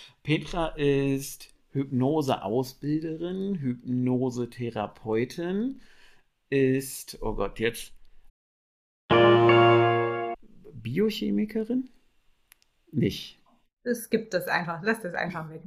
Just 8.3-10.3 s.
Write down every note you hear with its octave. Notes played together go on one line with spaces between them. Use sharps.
A#2 G#3 F4 D5
C#5 F5